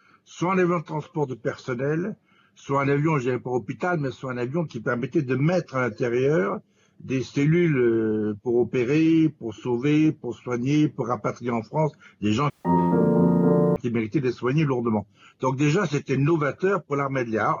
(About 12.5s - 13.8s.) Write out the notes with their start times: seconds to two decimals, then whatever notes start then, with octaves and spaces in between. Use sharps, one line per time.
12.65 F2 A#5
12.91 D3 A#3
13.16 F2
13.41 D3 A#3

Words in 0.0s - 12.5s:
soit un avion de transport de personnel, soit un avion, je dirais pas hôpital, mais soit un avion qui permettait de mettre à l'intérieur des cellules euh, pour opérer, pour sauver, pour soigner, pour rapatrier en France des gens